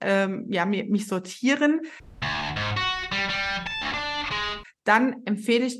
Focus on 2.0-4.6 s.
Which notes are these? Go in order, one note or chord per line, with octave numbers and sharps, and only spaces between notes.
D2
G#2
F#4
G3
G3
A5
D2
D4
G#3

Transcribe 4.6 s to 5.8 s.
Dann empfehle ich